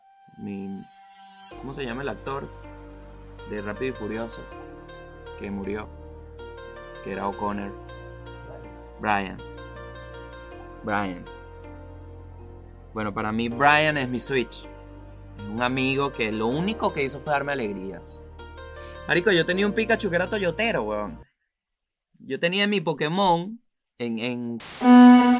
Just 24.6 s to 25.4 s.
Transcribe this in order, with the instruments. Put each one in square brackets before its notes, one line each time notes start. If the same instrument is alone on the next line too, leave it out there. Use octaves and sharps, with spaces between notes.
[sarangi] B3